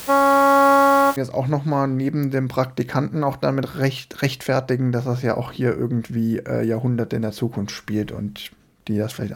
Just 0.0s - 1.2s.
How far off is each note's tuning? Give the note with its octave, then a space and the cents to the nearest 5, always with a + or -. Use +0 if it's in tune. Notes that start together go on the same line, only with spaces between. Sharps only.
C#4 +0